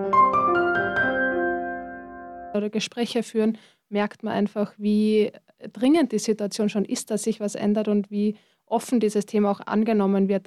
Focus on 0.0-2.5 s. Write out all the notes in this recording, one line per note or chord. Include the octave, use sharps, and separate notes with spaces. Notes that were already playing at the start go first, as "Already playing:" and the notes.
Already playing: G3
C6
C4
D6
F4
F6
G3 G6
G6
C4
F4